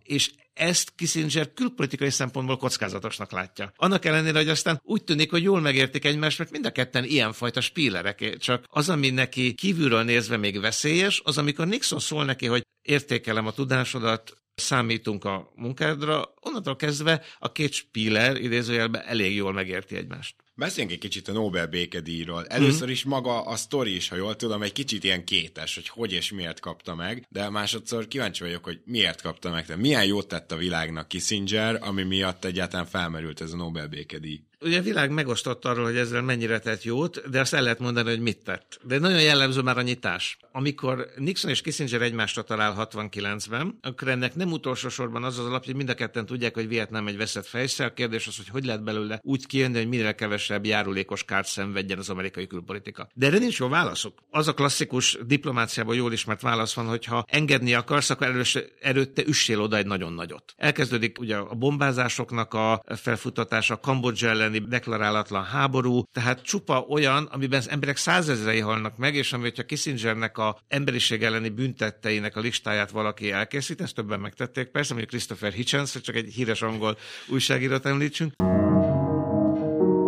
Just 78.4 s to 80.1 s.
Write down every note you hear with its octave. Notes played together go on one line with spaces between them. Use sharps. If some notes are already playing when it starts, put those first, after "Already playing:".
Already playing: F#2
G#2
F#2
C#3
D#3
D#3
G#2
D#3
F#3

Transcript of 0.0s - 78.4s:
és ezt Kissinger külpolitikai szempontból kockázatosnak látja. Annak ellenére, hogy aztán úgy tűnik, hogy jól megértik egymást, mert mind a ketten ilyenfajta spílerek. Csak az, ami neki kívülről nézve még veszélyes, az amikor Nixon szól neki, hogy értékelem a tudásodat, számítunk a munkádra, onnantól kezdve a két spíler idézőjelben elég jól megérti egymást. Beszéljünk egy kicsit a Nobel békedíjról. Először mm. is maga a sztori is, ha jól tudom, egy kicsit ilyen kétes, hogy hogy és miért kapta meg, de másodszor kíváncsi vagyok, hogy miért kapta meg. Tehát milyen jót tett a világnak Kissinger, ami miatt egyáltalán felmerült ez a Nobel békedíj. Ugye a világ megosztott arról, hogy ezzel mennyire tett jót, de azt el lehet mondani, hogy mit tett. De nagyon jellemző már a nyitás. Amikor Nixon és Kissinger egymásra talál 69-ben, akkor ennek nem utolsó sorban az az alapja, hogy mind a ketten tudják, hogy Vietnám egy veszett fejszer. A kérdés az, hogy hogy lehet belőle úgy kijönni, hogy minél kevesebb járulékos kárt szenvedjen az amerikai külpolitika. De erre nincs jó válaszok. Az a klasszikus diplomáciában jól ismert válasz van, hogy ha engedni akarsz, akkor előtte, előtte üssél oda egy nagyon nagyot. Elkezdődik ugye a bombázásoknak a felfutatása, Kambodzsa ellen elleni deklarálatlan háború, tehát csupa olyan, amiben az emberek százezrei halnak meg, és ami, hogyha Kissingernek a emberiség elleni büntetteinek a listáját valaki elkészít, ezt többen megtették, persze, mondjuk Christopher Hitchens, csak egy híres angol újságírót említsünk,